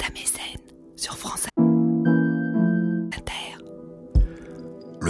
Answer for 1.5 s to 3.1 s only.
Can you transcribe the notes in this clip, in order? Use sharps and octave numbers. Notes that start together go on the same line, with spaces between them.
E3 A#3 C#4 E4
E3 A#3 C#4 E4 G6
F3 A3 E4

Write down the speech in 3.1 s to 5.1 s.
Inter. Le